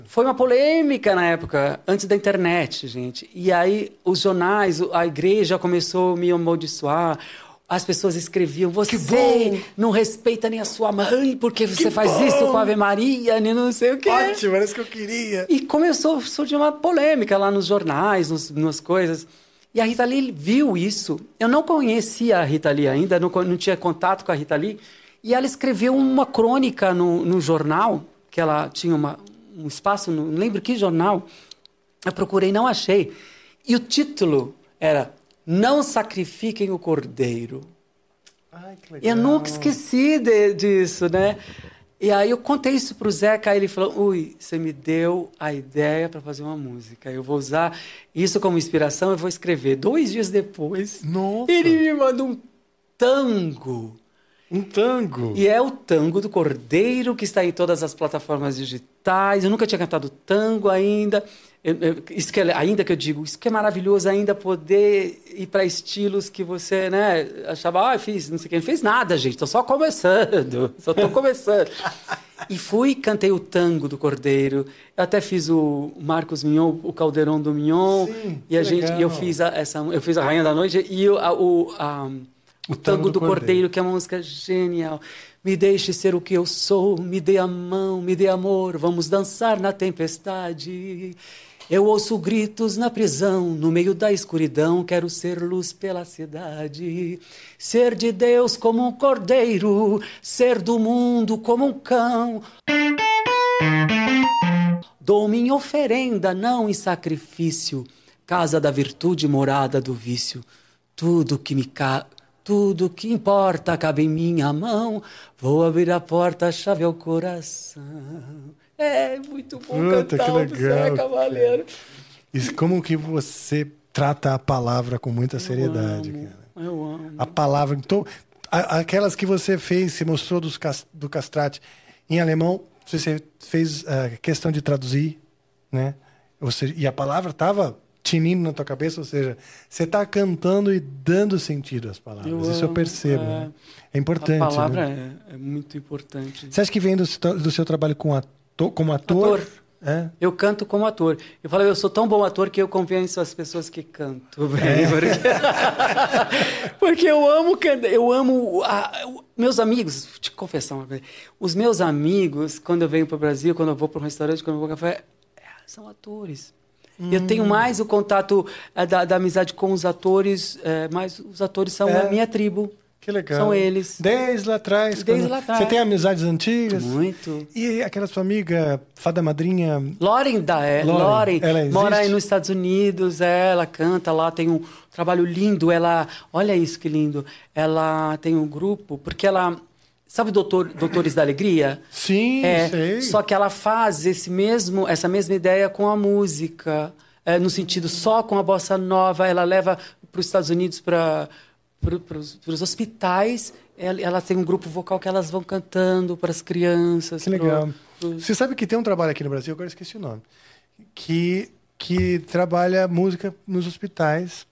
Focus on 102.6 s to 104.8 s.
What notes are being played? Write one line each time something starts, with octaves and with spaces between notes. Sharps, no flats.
D4
A4
B4
D#3
A3
C4
A#5
F3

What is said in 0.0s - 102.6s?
foi uma polêmica na época, antes da internet, gente. E aí, os jornais, a igreja começou a me amaldiçoar. As pessoas escreviam: Você não respeita nem a sua mãe, porque você Que faz bom! isso com a Ave Maria, nem não sei o quê. Ótimo, era isso que eu queria. E começou a surgir uma polêmica lá nos jornais, nos, nas coisas. E a Rita Lee viu isso. Eu não conhecia a Rita Lee ainda, não, não tinha contato com a Rita Lee. E ela escreveu uma crônica no, no jornal, que ela tinha uma, um espaço, não lembro que jornal. Eu procurei, não achei. E o título era Não Sacrifiquem o Cordeiro. Ai. Eu nunca esqueci de- disso, né? E aí eu contei isso pro Zeca, aí ele falou: Ui, você me deu a ideia para fazer uma música. Eu vou usar isso como inspiração, eu vou escrever. Dois dias depois, Nossa. ele me mandou um tango. Um tango. E é o tango do Cordeiro, que está em todas as plataformas digitais. Eu nunca tinha cantado tango ainda. Isso que é, ainda que eu digo, isso que é maravilhoso ainda poder ir para estilos que você, né, achava, ah, fiz, não sei o que, não fez nada, gente, tô só começando, só tô começando. e fui, cantei o tango do Cordeiro. Eu até fiz o Marcos Mignon, o Caldeirão do Mignon, Sim, e a gente, legal. eu fiz a, essa, eu fiz a Rainha da Noite e o, a, o, a- o Tango do Cordeiro, que é uma música genial. Me deixe ser o que eu sou, me dê a mão, me dê amor, vamos dançar na tempestade. Eu ouço gritos na prisão, no meio da escuridão, quero ser luz pela cidade. Ser de Deus como um cordeiro, ser do mundo como um cão.